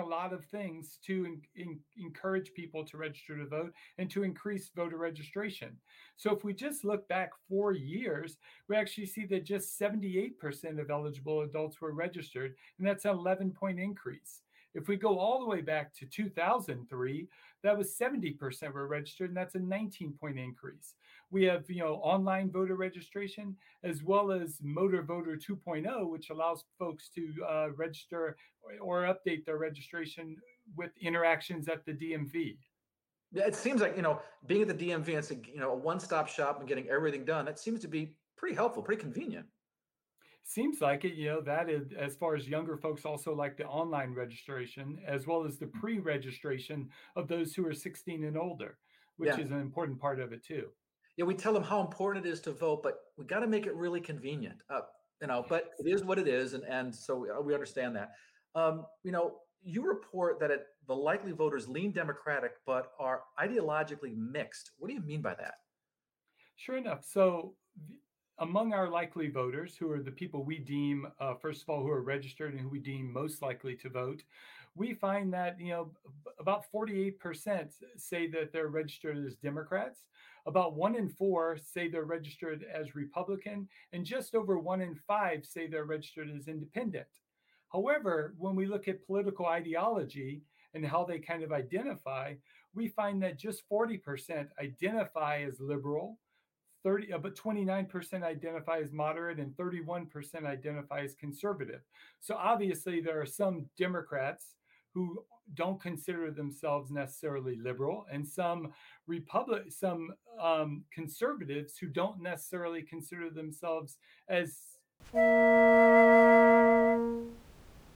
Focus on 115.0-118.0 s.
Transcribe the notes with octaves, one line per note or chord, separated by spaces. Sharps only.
A#3 E5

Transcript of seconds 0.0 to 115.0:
a lot of things to in, in, encourage people to register to vote and to increase voter registration. So if we just look back four years, we actually see that just 78% of eligible adults were registered, and that's an 11 point increase. If we go all the way back to 2003, that was 70% were registered, and that's a 19 point increase. We have, you know, online voter registration as well as Motor Voter 2.0, which allows folks to uh, register or update their registration with interactions at the DMV. It seems like you know being at the DMV and it's a, you know a one-stop shop and getting everything done. That seems to be pretty helpful, pretty convenient seems like it you know that is, as far as younger folks also like the online registration as well as the mm. pre-registration of those who are 16 and older which yeah. is an important part of it too yeah we tell them how important it is to vote but we got to make it really convenient uh, you know but it is what it is and and so we understand that um, you know you report that it, the likely voters lean Democratic but are ideologically mixed. What do you mean by that? Sure enough. So, among our likely voters, who are the people we deem, uh, first of all, who are registered and who we deem most likely to vote, we find that you know about 48% say that they're registered as Democrats, about one in four say they're registered as Republican, and just over one in five say they're registered as Independent. However, when we look at political ideology and how they kind of identify, we find that just 40% identify as liberal, 30 uh, but 29% identify as moderate and 31% identify as conservative. So obviously there are some Democrats who don't consider themselves necessarily liberal and some republic some um, conservatives who don't necessarily consider themselves as